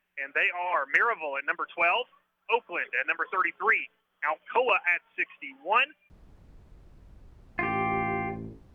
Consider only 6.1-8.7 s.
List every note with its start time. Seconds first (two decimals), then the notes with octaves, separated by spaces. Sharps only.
7.59 A1 F4 G4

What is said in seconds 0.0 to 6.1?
and they are Maryville at number 12, Oakland at number 33, Alcoa at 61,